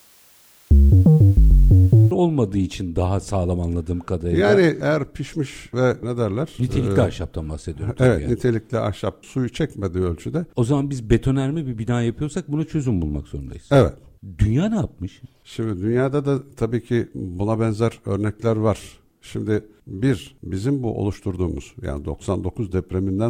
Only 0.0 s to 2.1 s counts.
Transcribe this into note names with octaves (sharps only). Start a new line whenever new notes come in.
C#2
F#2
D#3
G2
G#1
F#1
F#2
A2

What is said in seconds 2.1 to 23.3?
olmadığı için daha sağlam anladığım kadarıyla. Yani eğer pişmiş ve ne derler? Nitelikli ee, ahşaptan bahsediyorum. Evet yani. nitelikli ahşap suyu çekmediği ölçüde. O zaman biz betonerme bir bina yapıyorsak buna çözüm bulmak zorundayız. Evet. Dünya ne yapmış? Şimdi dünyada da tabii ki buna benzer örnekler var. Şimdi bir, bizim bu oluşturduğumuz yani 99 depreminden